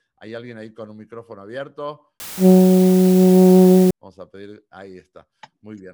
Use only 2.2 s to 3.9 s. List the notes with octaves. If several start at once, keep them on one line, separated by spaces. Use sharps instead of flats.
F#3